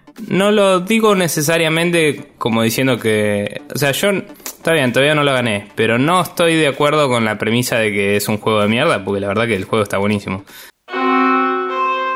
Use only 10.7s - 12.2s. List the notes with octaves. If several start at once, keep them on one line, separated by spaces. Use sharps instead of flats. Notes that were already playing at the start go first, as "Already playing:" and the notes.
C4 F#4
C5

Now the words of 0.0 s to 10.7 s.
no lo digo necesariamente como diciendo que... O sea, yo... Está bien, todavía no lo gané, pero no estoy de acuerdo con la premisa de que es un juego de mierda, porque la verdad que el juego está buenísimo.